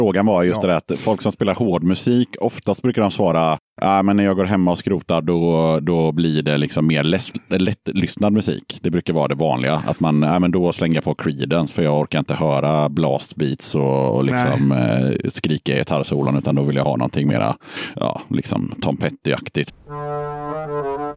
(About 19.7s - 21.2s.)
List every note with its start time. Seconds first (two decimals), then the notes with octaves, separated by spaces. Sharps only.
19.88 D3
20.48 D#3
20.64 D3
20.79 C#3
20.94 D3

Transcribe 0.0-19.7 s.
frågan var just Ja. det där att folk som spelar hård musik, oftast brukar de svara Ja, men när jag går hemma och skrotar då, då blir det liksom mer lätt, lättlyssnad musik. Det brukar vara det vanliga. Att man, ja, men då slänger jag på Creedence för jag orkar inte höra blast beats och, och liksom, eh, skrika gitarrsolon utan då vill jag ha någonting mera ja, liksom Tom Petty-aktigt.